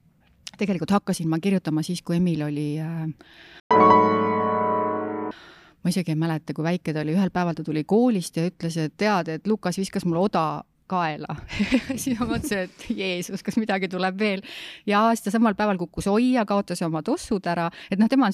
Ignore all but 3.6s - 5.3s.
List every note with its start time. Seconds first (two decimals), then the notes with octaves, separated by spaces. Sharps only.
3.71 G#2 F#3 A3 B5
3.80 C#6
3.90 B5